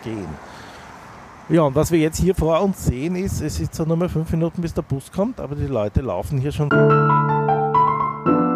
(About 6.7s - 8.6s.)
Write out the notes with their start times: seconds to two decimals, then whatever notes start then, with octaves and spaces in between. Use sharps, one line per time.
6.71 D3 A3 E4 F6
6.90 E6
7.09 B5
7.29 A5
7.48 G5
7.74 B5
7.87 C6
8.00 C6
8.26 F3 B3 D4 E6